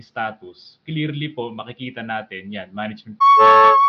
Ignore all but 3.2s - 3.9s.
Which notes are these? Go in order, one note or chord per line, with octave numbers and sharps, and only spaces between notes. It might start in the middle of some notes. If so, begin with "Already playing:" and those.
Already playing: C#6
A4 C#5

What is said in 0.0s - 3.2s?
status, clearly po makikita natin yan, management